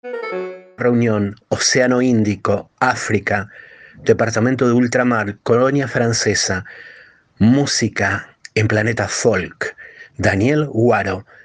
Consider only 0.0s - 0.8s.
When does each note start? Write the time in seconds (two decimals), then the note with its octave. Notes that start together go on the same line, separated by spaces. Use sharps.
0.04 B3
0.13 A#4
0.22 A4
0.31 F#3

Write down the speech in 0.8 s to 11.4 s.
Reunión, Océano Índico, África, Departamento de Ultramar, Colonia Francesa, música en planeta folk, Daniel Guaro,